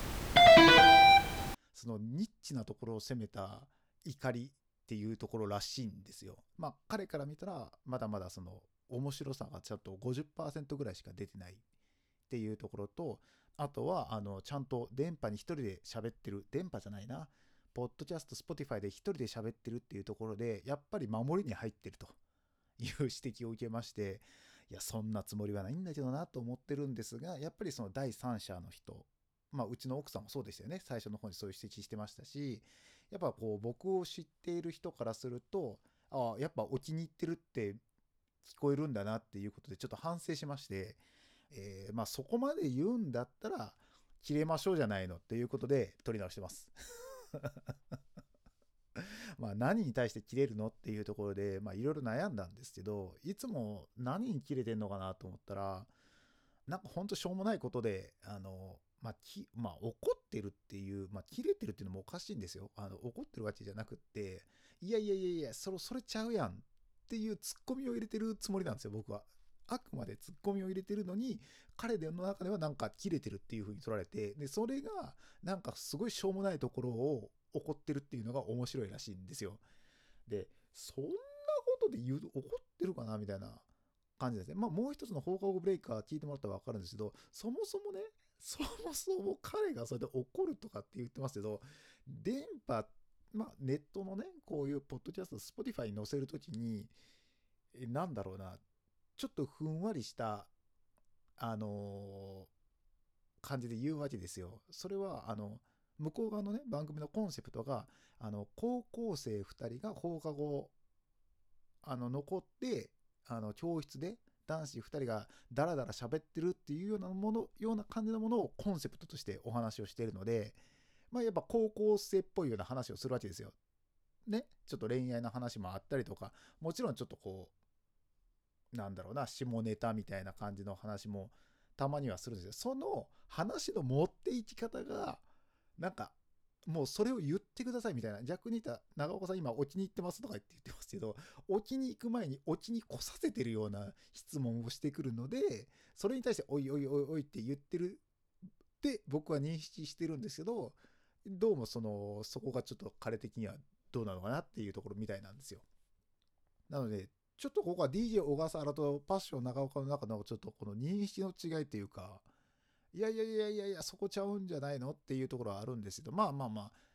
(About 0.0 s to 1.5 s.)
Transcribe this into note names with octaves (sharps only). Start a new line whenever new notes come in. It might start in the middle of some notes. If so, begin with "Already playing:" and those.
F5
E5
E4
B4
G5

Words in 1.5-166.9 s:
そのニッチなところを攻めた怒りっていうところらしいんですよ。まあ彼から見たら、まだまだその 面白さがちょっと50%ぐらいしか出てないっ ていうところと、あとは、あの、ちゃんと電波に一人で喋ってる、電波じゃないな、ポッドキャスト、 Spotify で一人で喋ってるっていうところで、やっぱり守りに入ってると いう指摘を受けまして、いや、そんなつもりはないんだけどなと思ってるんですが、やっぱりその第三者の人、まあ、うちの奥さんもそうでしたよね。最初の方にそういう指摘してましたし、やっぱこう、僕を知っている人からすると、ああ、やっぱお気に入ってるって聞こえるんだなっていうことで、ちょっと反省しまして、えーまあそこまで言うんだったら切れましょうじゃないのっていうことで取り直してます。まあ何に対して切れるのっていうところでまあいろいろ悩んだんですけどいつも何に切れてんのかなと思ったらなんかほんとしょうもないことであのまあきまあ怒ってるっていうまあ切れてるっていうのもおかしいんですよあの怒ってるわけじゃなくっていやいやいやいやそれそれちゃうやんっっていうツッコミを入れてるつもりなんですよ僕は。あくまでツッコミを入れてるのに彼の中ではなんか切れてるっていう風に取られて。でそれがなんかすごいしょうもないところを怒ってるっていうのが面白いらしいんですよ。でそんなことで言うと怒ってるかなみたいな感じですね。まあもう一つの放課後ブレイカー聞いてもらったら分かるんですけどそもそもねそもそも彼がそれで怒るとかって言ってますけど電波って まあネットのねこういうポッドキャスト Spotify に載せるときに なんだろうなちょっとふんわりした、あのー感じで言うわけですよ。それは、あの、向こう側のね、番組のコンセプトが、あの、高校生2人が放課後、あの、残って、あの、教室で 男子2人がダラダラ喋ってるっていうようなもの、ような感じのものをコンセプトとしてお話をしているので、まあ、やっぱ高校生っぽいような話をするわけですよ。ね、ちょっと恋愛の話もあったりとか、もちろんちょっとこう、なんだろうな、下ネタみたいな感じの話もたまにはするんですよ。その話の持っていき方が、なんか、もうそれを言ってくださいみたいな。逆に言ったら、長岡さん今、お気に入ってますとか言って言ってますけど、お気に行く前にお気に来させてるような質問をしてくるので、それに対して、おいおいおいおいって言ってるって僕は認識してるんですけど、どうもその、そこがちょっと彼的にはどうなのかなっていうところみたいなんですよ。なので、ちょっとここは DJ 小笠原とパッション長岡の中のちょっとこの認識の違いというか、いやいやいやいやいや、そこちゃうんじゃないのっていうところはあるんですけど、まあまあまあ、